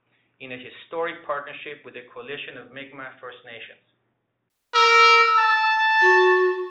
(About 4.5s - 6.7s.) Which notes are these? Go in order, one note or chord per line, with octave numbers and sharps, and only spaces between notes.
A#4 E6
A5
F#4